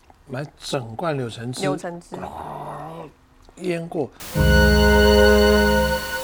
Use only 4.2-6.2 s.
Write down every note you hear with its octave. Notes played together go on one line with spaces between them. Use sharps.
C2 F2 D#3 G#3 C5 A#5 F#6